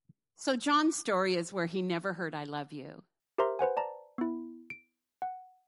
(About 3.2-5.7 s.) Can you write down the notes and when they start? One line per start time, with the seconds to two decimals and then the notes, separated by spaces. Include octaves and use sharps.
3.38 G4 A#4 C5 E5 A#5 C6
3.59 B4 C5 F#5 G#5
3.77 D5 A5 A#5
4.18 B3 E4
4.70 D7
5.22 F#5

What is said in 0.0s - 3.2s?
So John's story is where he never heard I love you.